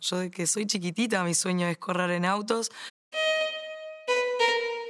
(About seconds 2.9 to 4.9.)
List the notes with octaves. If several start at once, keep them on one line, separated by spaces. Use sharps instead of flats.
D#5
B4
A#4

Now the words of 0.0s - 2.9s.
Yo de que soy chiquitita, mi sueño es correr en autos,